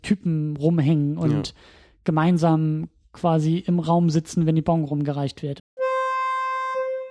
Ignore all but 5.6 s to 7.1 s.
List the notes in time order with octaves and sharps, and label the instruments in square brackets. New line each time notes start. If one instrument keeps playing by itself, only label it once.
[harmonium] C5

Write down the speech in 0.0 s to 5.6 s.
Typen rumhängen und Ja. gemeinsam quasi im Raum sitzen, wenn die Bon rumgereicht wird.